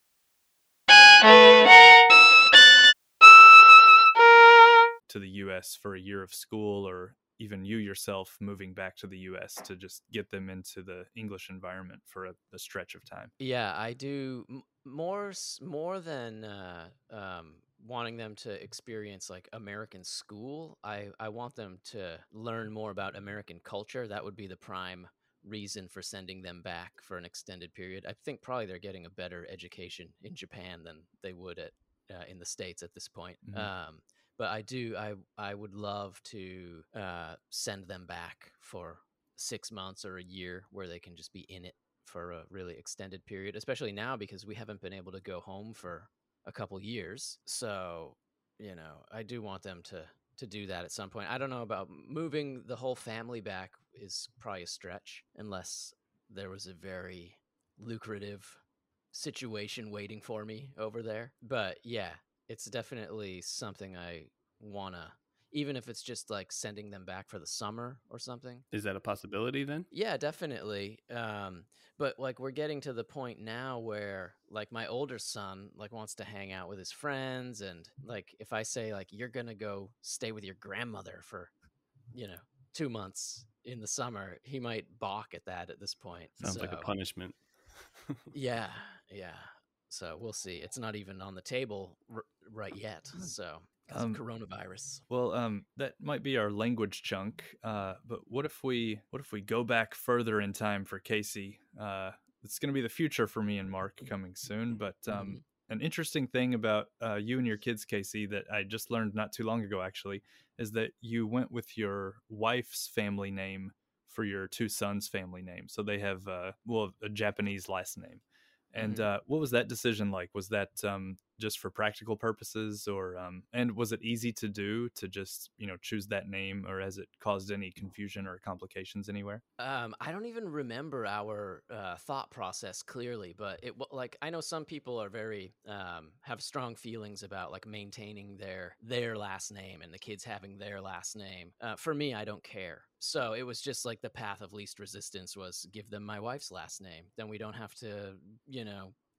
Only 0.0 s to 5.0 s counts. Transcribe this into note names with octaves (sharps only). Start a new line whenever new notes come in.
G#5 F#6
A3 B4
A#4 F#5
E6
F#6 A6
E6
A#4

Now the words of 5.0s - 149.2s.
to the U.S. for a year of school, or even you yourself moving back to the U.S. to just get them into the English environment for a, a stretch of time? Yeah, I do m- more more than uh, um, wanting them to experience like American school. I I want them to learn more about American culture. That would be the prime reason for sending them back for an extended period. I think probably they're getting a better education in Japan than they would at uh, in the states at this point. Mhm. Um, but I do I I would love to uh, send them back for six months or a year where they can just be in it for a really extended period, especially now because we haven't been able to go home for a couple years. So, you know, I do want them to to do that at some point. I don't know about moving the whole family back is probably a stretch unless there was a very lucrative situation waiting for me over there. But yeah, it's definitely something I want to even if it's just like sending them back for the summer or something. Is that a possibility then? Yeah, definitely. Um, but like we're getting to the point now where like my older son like wants to hang out with his friends and like if I say like you're going to go stay with your grandmother for you know, 2 months in the summer, he might balk at that at this point. Sounds like a punishment. Yeah, yeah. So we'll see. It's not even on the table r- right yet. So Um, coronavirus. Well, um, that might be our language chunk. Uh, but what if we what if we go back further in time for Casey? Uh, it's going to be the future for me and Mark coming soon. But um, an interesting thing about uh, you and your kids, Casey, that I just learned not too long ago, actually, is that you went with your wife's family name for your two sons' family name. So they have uh, well a Japanese last name. And Mhm. uh, what was that decision like? Was that um, just for practical purposes, or um, and was it easy to do to just you know choose that name, or has it caused any confusion or complications anywhere? Um, I don't even remember our uh, thought process clearly, but it like I know some people are very um, have strong feelings about like maintaining their their last name and the kids having their last name. Uh, for me, I don't care. So it was just like the path of least resistance was give them my wife's last name. Then we don't have to, you know,